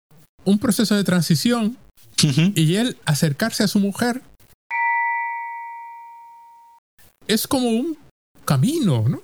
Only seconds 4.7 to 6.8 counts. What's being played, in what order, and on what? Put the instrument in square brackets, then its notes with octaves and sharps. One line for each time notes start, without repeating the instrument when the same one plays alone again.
[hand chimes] A#5 B6 C#7 D7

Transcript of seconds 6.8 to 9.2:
es como un camino, ¿no?